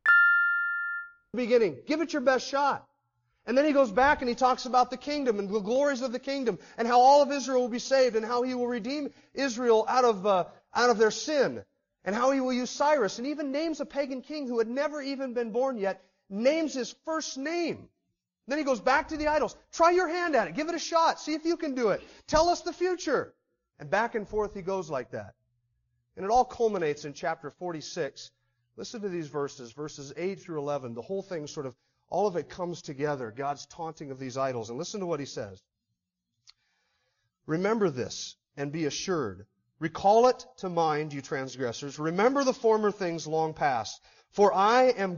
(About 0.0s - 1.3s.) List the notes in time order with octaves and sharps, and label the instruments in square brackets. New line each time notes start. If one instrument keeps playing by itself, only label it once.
[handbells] F6 A6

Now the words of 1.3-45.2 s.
beginning. Give it your best shot. And then he goes back and he talks about the kingdom and the glories of the kingdom and how all of Israel will be saved and how he will redeem Israel out of, uh, out of their sin and how he will use Cyrus and even names a pagan king who had never even been born yet, names his first name. Then he goes back to the idols. Try your hand at it. Give it a shot. See if you can do it. Tell us the future. And back and forth he goes like that. And it all culminates in chapter 46. Listen to these verses, verses 8 through 11. The whole thing sort of all of it comes together, God's taunting of these idols. And listen to what he says. Remember this and be assured. Recall it to mind, you transgressors. Remember the former things long past. For I am